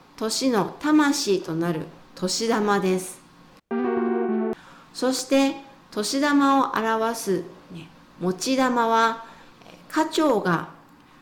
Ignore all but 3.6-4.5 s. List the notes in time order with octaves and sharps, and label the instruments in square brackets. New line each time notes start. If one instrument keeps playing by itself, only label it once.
[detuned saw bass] A#3 [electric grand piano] G4
[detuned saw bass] B3
[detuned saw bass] A#3 [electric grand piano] F#4
[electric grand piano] F4
F#4
[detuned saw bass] A3